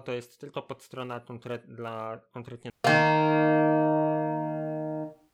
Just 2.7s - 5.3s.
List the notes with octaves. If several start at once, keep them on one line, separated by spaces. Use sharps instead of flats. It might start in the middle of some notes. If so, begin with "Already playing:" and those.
D#3 A#3